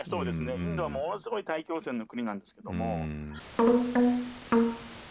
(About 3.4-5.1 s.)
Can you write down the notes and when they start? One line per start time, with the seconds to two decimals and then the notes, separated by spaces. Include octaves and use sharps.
3.59 A#3
3.67 B3
3.95 B3
4.52 A#3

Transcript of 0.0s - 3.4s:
そうですね、インドはものすごい大気汚染の国なんですけども、